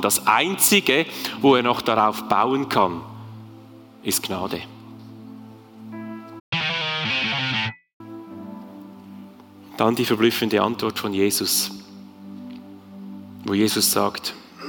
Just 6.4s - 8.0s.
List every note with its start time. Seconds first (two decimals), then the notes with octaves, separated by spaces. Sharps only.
6.53 E3
6.62 D#3
6.70 E3
6.81 D#3
7.06 A2
7.10 C3
7.25 A2
7.34 C#3
7.40 C3
7.54 A2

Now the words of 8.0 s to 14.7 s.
Dann die verblüffende Antwort von Jesus wo Jesus sagt,